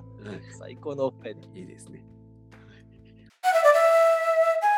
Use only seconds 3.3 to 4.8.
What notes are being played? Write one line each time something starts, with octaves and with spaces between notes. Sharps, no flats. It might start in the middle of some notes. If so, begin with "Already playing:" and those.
F#5
E5
D5
E5
G#5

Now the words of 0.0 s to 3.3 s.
は最高のおっぱいで。い、いいですね。